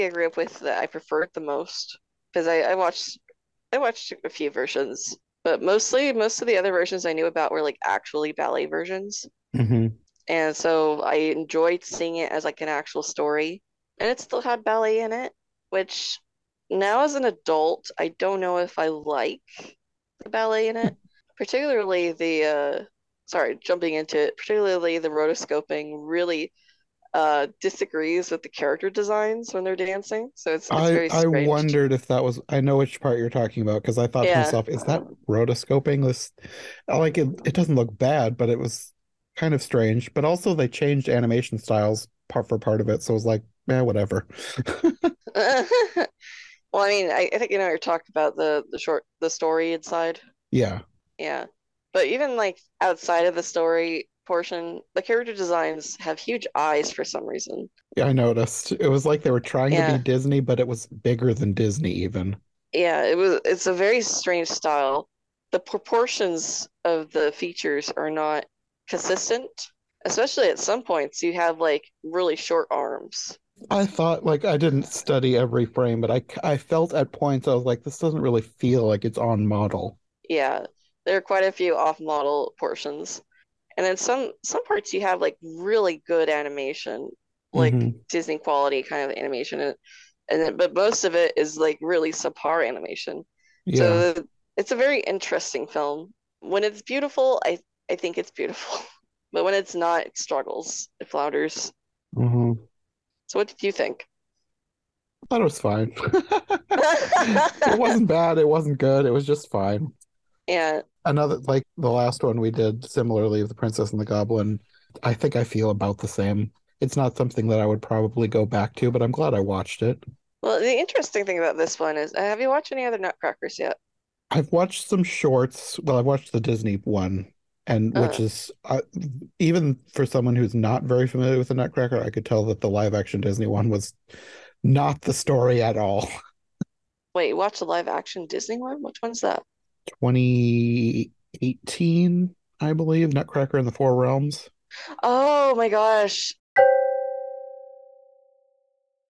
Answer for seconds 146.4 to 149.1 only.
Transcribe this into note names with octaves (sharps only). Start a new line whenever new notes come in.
C5 C#5 G5 G6 B6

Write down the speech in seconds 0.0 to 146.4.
I grew up with that I preferred the most because I, I watched I watched a few versions, but mostly most of the other versions I knew about were like actually ballet versions. hmm And so I enjoyed seeing it as like an actual story. And it still had ballet in it, which now as an adult, I don't know if I like the ballet in it. Particularly the uh sorry, jumping into it, particularly the rotoscoping really uh disagrees with the character designs when they're dancing. So it's it's I very I wondered if that was I know which part you're talking about because I thought to myself, is that rotoscoping? This I like it it doesn't look bad, but it was kind of strange. But also they changed animation styles part for part of it, so it was like, yeah, whatever. Well, I mean, I, I think you know you're talking about the the short the story inside. Yeah. Yeah. But even like outside of the story portion, the character designs have huge eyes for some reason. Yeah, I noticed. It was like they were trying to be Disney, but it was bigger than Disney even. Yeah, it was it's a very strange style. The proportions of the features are not consistent, especially at some points you have like really short arms. I thought like I didn't study every frame, but I I felt at points I was like, this doesn't really feel like it's on model. Yeah, there are quite a few off-model portions. And then some some parts you have like really good animation, like Mhm. Disney quality kind of animation and, and then, but most of it is like really subpar animation. Yeah. So it's a very interesting film. When it's beautiful, I I think it's beautiful. But when it's not, it struggles. It flounders. Mhm. So what did you think? I thought it was fine. It wasn't bad, it wasn't good, it was just fine. Yeah, Another like the last one we did similarly, The Princess and the Goblin. I think I feel about the same. It's not something that I would probably go back to, but I'm glad I watched it. well, the interesting thing about this one is, uh, have you watched any other Nutcrackers yet? I've watched some shorts. Well, I've watched the Disney one, and which Uh. is uh, even for someone who's not very familiar with the Nutcracker, I could tell that the live action Disney one was not the story at all. Wait, watch the live action Disney one? Which one's that? 2018, I believe, Nutcracker in the Four Realms. Oh my gosh,